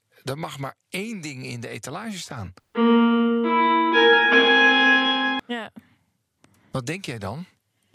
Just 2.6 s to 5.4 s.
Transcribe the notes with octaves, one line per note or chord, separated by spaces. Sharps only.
A#3
E4
A#4 G#5
C4 G#5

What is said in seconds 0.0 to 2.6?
Er mag maar één ding in de etalage staan.